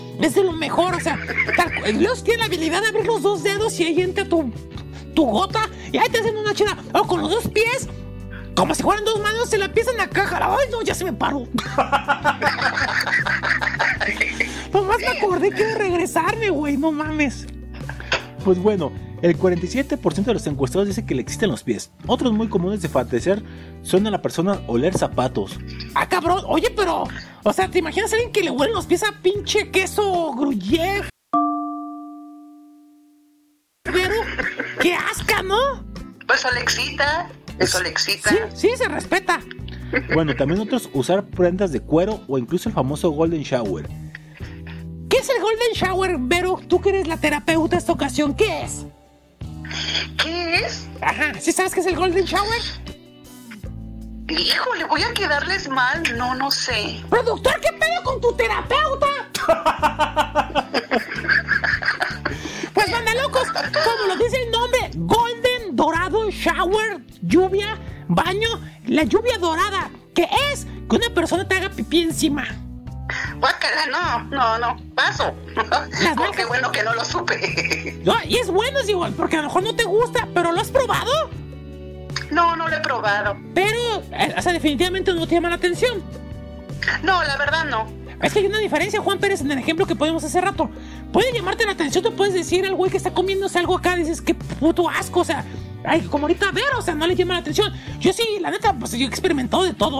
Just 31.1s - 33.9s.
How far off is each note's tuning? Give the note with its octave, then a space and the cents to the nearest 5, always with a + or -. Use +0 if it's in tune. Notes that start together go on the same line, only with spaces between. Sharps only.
D4 +15 F5 +0 D6 +0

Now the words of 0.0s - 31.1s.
Es de lo mejor, o sea, Dios tiene la habilidad de abrir los dos dedos y ahí entra tu, tu gota y ahí te hacen una chida. O con los dos pies, como si fueran dos manos, se la empiezan a caja. ¡Ay, no, ya se me paró! Nomás me acordé que de regresarme, güey, no mames. Pues bueno, El 47% de los encuestados dice que le existen los pies. Otros muy comunes de fantasear son a la persona oler zapatos. Ah, cabrón. Oye, pero. O sea, ¿te imaginas a alguien que le huelen los pies a pinche queso gruyère,